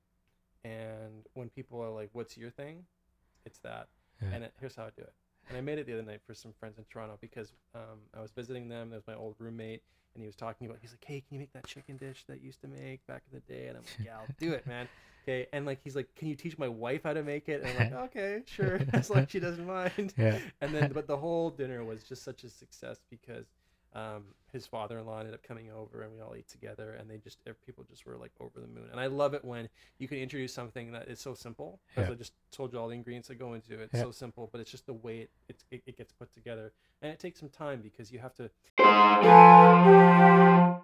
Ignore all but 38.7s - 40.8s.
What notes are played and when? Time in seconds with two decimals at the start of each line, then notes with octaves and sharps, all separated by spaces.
38.80 G#3 C5
39.23 F3 A4 B4 G#5
39.83 G4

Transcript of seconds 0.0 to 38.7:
And when people are like, "What's your thing?" It's that. Yeah. And it, here's how I do it. And I made it the other night for some friends in Toronto because um, I was visiting them. There was my old roommate, and he was talking about. He's like, "Hey, can you make that chicken dish that you used to make back in the day?" And I'm like, "Yeah, I'll do it, man." Okay. And like, he's like, "Can you teach my wife how to make it?" And I'm like, "Okay, sure, as long as she doesn't mind." yeah, and then but the whole dinner was just such a success because um, his father-in-law ended up coming over and we all ate together and they just people just were like over the moon and i love it when you can introduce something that is so simple as Yeah. i just told you all the ingredients that go into it it's Yeah. so simple but it's just the way it, it, it, it gets put together and it takes some time because you have to